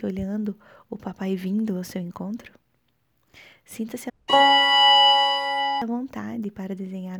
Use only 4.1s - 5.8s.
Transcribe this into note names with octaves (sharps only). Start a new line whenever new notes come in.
C#4 B5 C#6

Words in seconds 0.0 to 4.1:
olhando o papai vindo ao seu encontro? Sinta-se